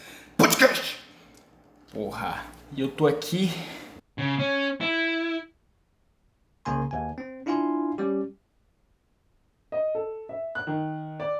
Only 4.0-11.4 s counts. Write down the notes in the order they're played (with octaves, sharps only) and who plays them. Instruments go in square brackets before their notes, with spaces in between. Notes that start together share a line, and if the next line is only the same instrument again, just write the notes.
[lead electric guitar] C#3
C#4
E4
[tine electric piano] C2 C#3 A#3 G#5 C6
D#2 G#5
C4
D4 E4 F4 F5 G#5 C6
G3 C#4 G4
[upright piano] D#5
A4
E5
F#6
D#3
D5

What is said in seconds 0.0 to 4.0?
Podcast! Porra, e eu tô aqui